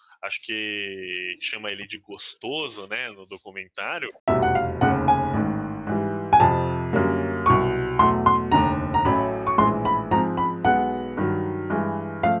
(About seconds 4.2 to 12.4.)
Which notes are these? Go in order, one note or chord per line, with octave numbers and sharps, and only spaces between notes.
F1 E2 B2 G3 E5
F#5
F5
F1 D#2 C#3 F#5
G#5
A1 G#2 D#3
G#2 E3 G3
G#5
F2 C3 F3 A5
F#2 D3 G3 A#3 C#4
C2 B2 F#3 C#6
E2 B2 F#3 A3 C6
C6
F1 D#2 D3 A#5
A#5
A1 A2 F#3 A3 C#4 B5
C#6
A#1 A2 E3 G#3 C6
B5
G#2 F3 G#3 C4 A#5
B5
B1 B2 G#3 B3 F#5
G2 D#3 F#3
G2 E3 G#3
F3 A3 F5